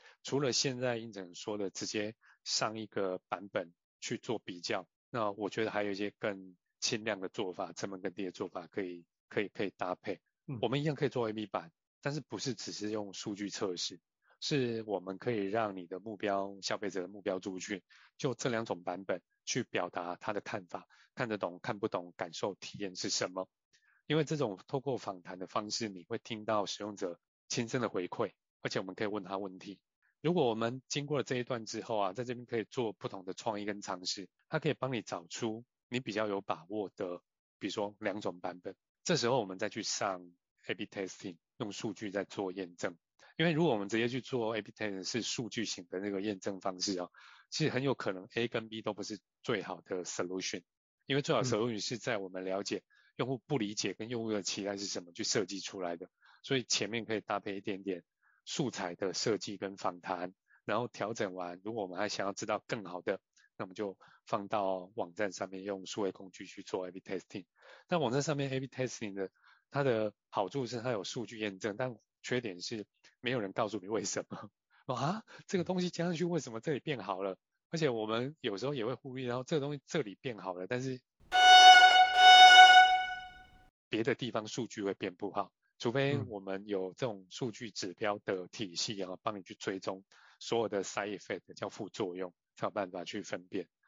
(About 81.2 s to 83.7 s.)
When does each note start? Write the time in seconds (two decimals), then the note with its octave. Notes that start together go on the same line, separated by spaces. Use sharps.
81.36 F#5
82.18 F#5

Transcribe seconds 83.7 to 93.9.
别的地方数据会变不好，除非我们有这种数据指标的体系，然后帮你去追踪 所有的 side effect 叫副作用，才有办法去分辨。